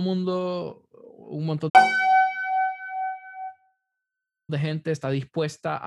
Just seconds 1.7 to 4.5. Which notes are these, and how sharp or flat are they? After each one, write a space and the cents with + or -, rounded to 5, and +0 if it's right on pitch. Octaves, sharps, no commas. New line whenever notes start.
F#5 +35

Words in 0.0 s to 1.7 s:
mundo, un montón